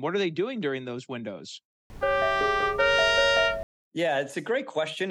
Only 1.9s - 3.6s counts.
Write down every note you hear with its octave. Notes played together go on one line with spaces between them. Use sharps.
G4 C#5
E5
G#4
G#4
A#4 C#5
E5
C#5
E5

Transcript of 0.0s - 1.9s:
What are they doing during those windows?